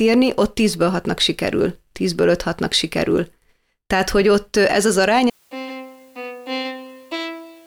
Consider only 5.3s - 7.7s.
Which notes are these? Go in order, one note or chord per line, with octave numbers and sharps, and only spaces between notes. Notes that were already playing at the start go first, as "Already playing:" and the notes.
C4
B3
C4
E4